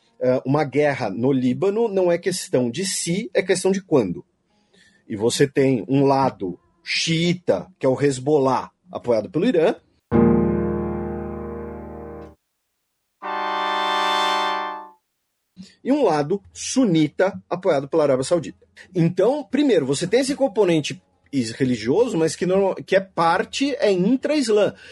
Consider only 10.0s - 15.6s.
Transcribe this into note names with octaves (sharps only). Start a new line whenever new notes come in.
D#2 A#2 F3 G#3 A#3
G3 D#4 F#4 A5 C6 D6